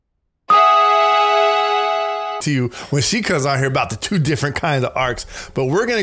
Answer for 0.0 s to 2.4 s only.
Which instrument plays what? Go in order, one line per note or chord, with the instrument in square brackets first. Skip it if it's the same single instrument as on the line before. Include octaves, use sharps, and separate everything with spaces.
[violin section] G#4 E5 F#5 [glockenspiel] D#6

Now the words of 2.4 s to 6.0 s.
to you when she comes out here about the two different kinds of arks. But we're gonna